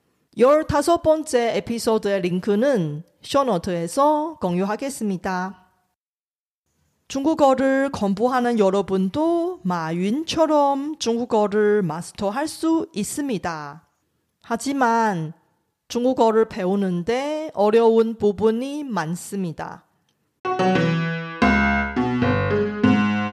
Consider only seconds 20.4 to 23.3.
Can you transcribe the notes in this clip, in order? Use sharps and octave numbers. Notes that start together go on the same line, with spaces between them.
F#4
F#3
E3
C#2
B2
G1
G#3
G#2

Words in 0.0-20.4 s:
열다섯 번째 에피소드의 링크는 쇼노트에서 공유하겠습니다. 중국어를 공부하는 여러분도 마윈처럼 중국어를 마스터할 수 있습니다. 하지만 중국어를 배우는데 어려운 부분이 많습니다.